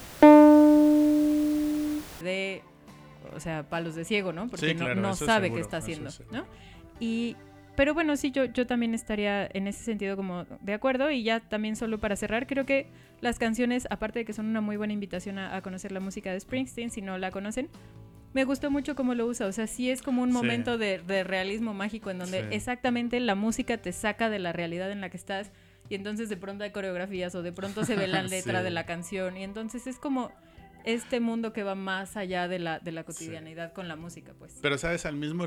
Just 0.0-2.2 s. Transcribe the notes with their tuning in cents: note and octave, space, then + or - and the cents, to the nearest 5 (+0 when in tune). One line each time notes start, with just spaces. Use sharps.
D4 +35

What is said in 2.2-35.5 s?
dé, o sea, palos de ciego, ¿no? Porque no, sabe qué está haciendo, ¿no? Y, pero bueno, sí, yo, yo también estaría en ese sentido como de acuerdo y ya también solo para cerrar, creo que las canciones, aparte de que son una muy buena invitación a, a conocer la música de Springsteen, si no la conocen, me gustó mucho cómo lo usa. O sea, sí es como un momento de, realismo mágico en donde exactamente la música te saca de la realidad en la que estás y entonces de pronto hay coreografías o de pronto se ve la letra de la canción y entonces es como este mundo que va más allá de la, de la cotidianidad con la música, pues. Pero, ¿sabes? Al mismo